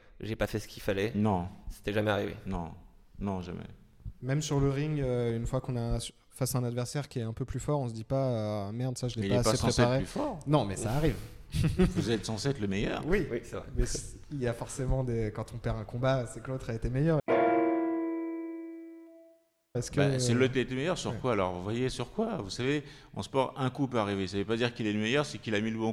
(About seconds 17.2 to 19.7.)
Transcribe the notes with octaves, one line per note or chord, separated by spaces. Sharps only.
E4 F4 A#4 B4 C#5 F5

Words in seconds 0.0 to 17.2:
j'ai pas fait ce qu'il fallait? Non, C'était jamais arrivé? non, non, jamais. Même sur le ring, euh, une fois qu'on a face à un adversaire qui est un peu plus fort, on se dit pas euh, merde, ça je l'ai il pas pas assez préparé. plus fort. Non, mais ça arrive. Vous êtes censé être le meilleur. Oui, Oui, c'est vrai. mais il y a forcément des. Quand on perd un combat, c'est que l'autre a été meilleur.